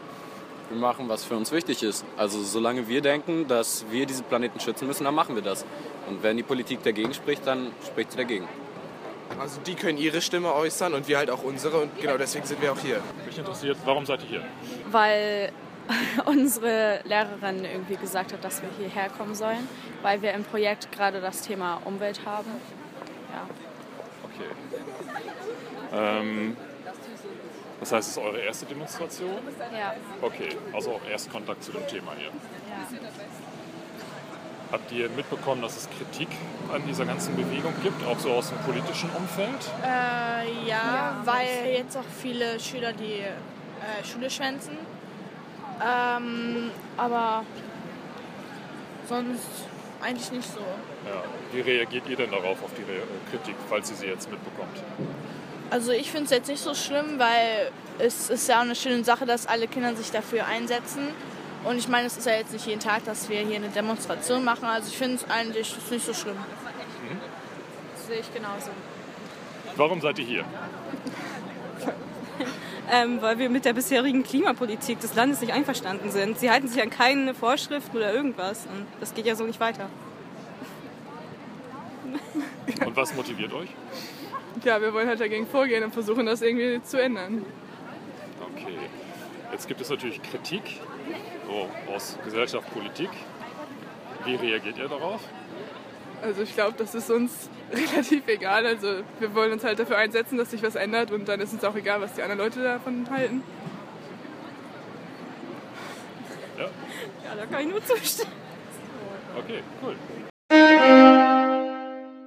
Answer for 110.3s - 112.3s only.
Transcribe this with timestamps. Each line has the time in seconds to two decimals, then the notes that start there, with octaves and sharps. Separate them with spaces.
110.51 D#4
110.81 C4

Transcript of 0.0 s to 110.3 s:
Wir machen, was für uns wichtig ist. Also solange wir denken, dass wir diesen Planeten schützen müssen, dann machen wir das. Und wenn die Politik dagegen spricht, dann spricht sie dagegen. Also die können ihre Stimme äußern und wir halt auch unsere und genau deswegen sind wir auch hier. Mich interessiert, warum seid ihr hier? weil unsere Lehrerin irgendwie gesagt hat, dass wir hierher kommen sollen, weil wir im Projekt gerade das Thema Umwelt haben. Ja. Okay. Ähm, das heißt, es ist eure erste Demonstration? Ja. Okay, also auch Erstkontakt zu dem Thema hier. ja. Habt ihr mitbekommen, dass es Kritik an dieser ganzen Bewegung gibt, auch so aus dem politischen Umfeld? Äh, ja, weil jetzt auch viele Schüler die äh, Schule schwänzen. Ähm, aber sonst eigentlich nicht so. Ja. Wie reagiert ihr denn darauf, auf die Re Kritik, falls ihr sie jetzt mitbekommt? Also ich finde es jetzt nicht so schlimm, weil es ist ja auch eine schöne Sache, dass alle Kinder sich dafür einsetzen. Und ich meine, es ist ja jetzt nicht jeden Tag, dass wir hier eine Demonstration machen. Also ich finde es eigentlich nicht so schlimm. Das sehe ich genauso. Warum seid ihr hier? ähm, weil wir mit der bisherigen Klimapolitik des Landes nicht einverstanden sind. Sie halten sich an keine Vorschriften oder irgendwas und das geht ja so nicht weiter. Und was motiviert euch? Ja, wir wollen halt dagegen vorgehen und versuchen, das irgendwie zu ändern. Okay. Jetzt gibt es natürlich Kritik so aus Gesellschaft, Politik. Wie reagiert ihr darauf? Also ich glaube, das ist uns relativ egal. Also wir wollen uns halt dafür einsetzen, dass sich was ändert und dann ist uns auch egal, was die anderen Leute davon halten. Ja? Ja, da kann ich nur zustimmen. Okay, cool.